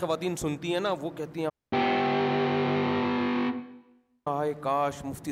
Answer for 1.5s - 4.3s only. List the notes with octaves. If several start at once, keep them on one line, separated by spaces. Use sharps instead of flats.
B3 G4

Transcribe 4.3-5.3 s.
آئے کاش مفتی